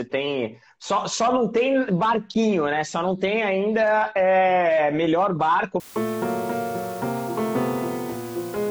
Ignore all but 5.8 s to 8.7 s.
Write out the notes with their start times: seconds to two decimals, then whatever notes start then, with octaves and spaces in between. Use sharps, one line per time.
5.96 A#2 A3
6.22 F#3 A#3
6.49 A#2 A#3
6.75 F#3
7.02 C3 A#3
7.28 F3
7.37 A3
7.55 C3 B3
7.82 F3
8.09 A#2
8.36 F3
8.54 G#3